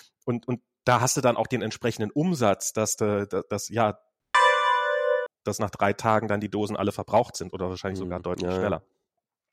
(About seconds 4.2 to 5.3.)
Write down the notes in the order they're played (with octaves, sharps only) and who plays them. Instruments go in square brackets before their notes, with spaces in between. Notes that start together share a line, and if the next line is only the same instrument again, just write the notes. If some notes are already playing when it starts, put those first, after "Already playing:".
[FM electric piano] B4 C5 D5 F#6 A6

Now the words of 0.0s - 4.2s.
und und da hast du dann auch den entsprechenden Umsatz, dass du, dass, dass ja,